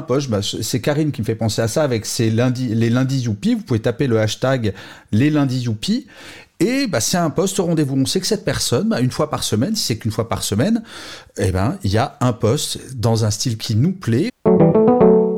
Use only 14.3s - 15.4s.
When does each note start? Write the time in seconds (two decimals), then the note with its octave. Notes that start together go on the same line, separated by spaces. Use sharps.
14.46 F#3 A3
14.60 E3 G3
14.75 A3
14.88 B3
15.01 F#3 A3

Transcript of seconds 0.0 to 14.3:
post bah, c'est Karine qui me fait penser à ça avec ces lundis les lundis youpi vous pouvez taper le hashtag les lundis youpi et bah, c'est un poste rendez-vous. On sait que cette personne, bah, une fois par semaine, si c'est qu'une fois par semaine, eh ben, il y a un poste dans un style qui nous plaît.